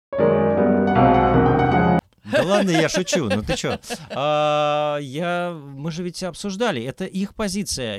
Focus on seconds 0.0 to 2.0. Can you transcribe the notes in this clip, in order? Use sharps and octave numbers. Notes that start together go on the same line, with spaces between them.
C#5
F#2 D#3 G#3 D5
F#2 D#3 G3 B3
F#5
B1 B2 G#3 C4 F5
F#5
E1 E2 C3 D#3 F#5
G5
F#5
C#3 F3 G#3 F#5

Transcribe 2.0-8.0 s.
Да ладно, я шучу, ну ты чё? А, я, мы же ведь обсуждали, это их позиция.